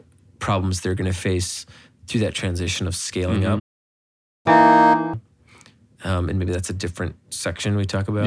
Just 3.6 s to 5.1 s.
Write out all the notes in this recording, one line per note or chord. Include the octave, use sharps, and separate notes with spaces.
E3 A#3 D#4